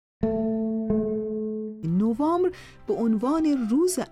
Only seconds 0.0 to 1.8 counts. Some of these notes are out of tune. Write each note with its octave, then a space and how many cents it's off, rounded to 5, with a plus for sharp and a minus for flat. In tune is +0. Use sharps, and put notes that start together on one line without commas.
A3 +10
A3 -30